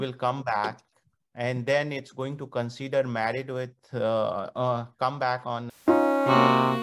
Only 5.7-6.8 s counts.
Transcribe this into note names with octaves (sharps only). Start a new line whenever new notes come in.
C#4 D#4 F4
C3 A#3 F#4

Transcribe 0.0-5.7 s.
will come back, and then it's going to consider married with uh, uh, come back on